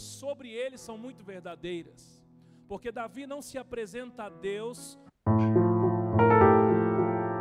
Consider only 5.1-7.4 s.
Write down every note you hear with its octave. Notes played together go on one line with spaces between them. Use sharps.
A2
F3
F3
A2
A#4
A4
A2 G4
F3
F3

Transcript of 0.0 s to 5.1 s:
sobre ele são muito verdadeiras, porque Davi não se apresenta a Deus